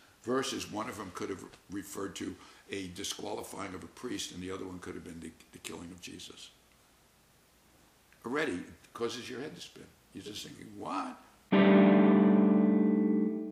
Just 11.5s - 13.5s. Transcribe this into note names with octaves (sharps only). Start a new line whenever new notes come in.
G3 A3 D4 D#4 G4 D5